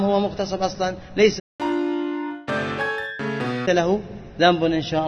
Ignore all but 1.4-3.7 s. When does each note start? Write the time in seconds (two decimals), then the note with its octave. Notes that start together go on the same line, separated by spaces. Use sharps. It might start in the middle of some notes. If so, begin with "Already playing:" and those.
1.60 D4 F4 A#5
2.48 G1 C3 A3 D5 G6
2.77 A4 C#5 G#5 G#6
2.98 A6
3.19 C#3 A3
3.40 B2 B3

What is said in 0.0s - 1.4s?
هو مغتصب أصلا ليس